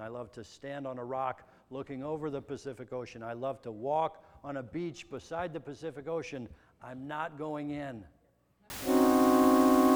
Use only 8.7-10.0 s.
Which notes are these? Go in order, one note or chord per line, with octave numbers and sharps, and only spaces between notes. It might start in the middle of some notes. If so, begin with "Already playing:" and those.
C4 C#4 D#4 F#4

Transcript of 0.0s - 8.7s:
I love to stand on a rock looking over the Pacific Ocean. I love to walk on a beach beside the Pacific Ocean. I'm not going in.